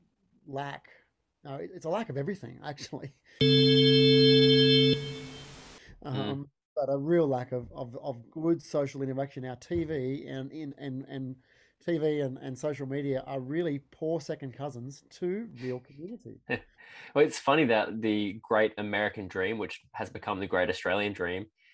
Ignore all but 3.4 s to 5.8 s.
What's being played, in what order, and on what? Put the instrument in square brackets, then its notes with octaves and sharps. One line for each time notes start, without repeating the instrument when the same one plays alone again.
[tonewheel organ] C#3 C4 A4